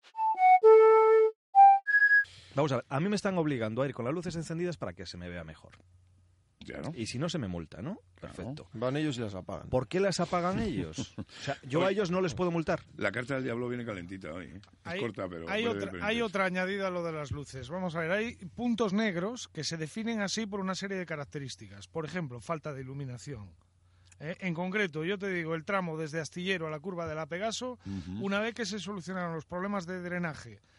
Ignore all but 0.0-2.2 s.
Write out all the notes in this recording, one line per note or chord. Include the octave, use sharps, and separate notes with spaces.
A5
F#5
A4
G5
G#6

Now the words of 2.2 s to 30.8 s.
Vamos a ver, a mí me están obligando a ir con las luces encendidas para que se me vea mejor. Y si no, se me multa, ¿no? Perfecto. Van ellos y las apagan. ¿Por qué las apagan ellos? O sea, yo a ellos no les puedo multar. La carta del diablo viene calentita hoy. ¿eh? Es Hay, corta, pero... hay otra, hay otra añadida a lo de las luces. Vamos a ver, hay puntos negros que se definen así por una serie de características. Por ejemplo, falta de iluminación. ¿Eh? En concreto, yo te digo, el tramo desde Astillero a la curva de la Pegaso, una vez que se solucionaron los problemas de drenaje,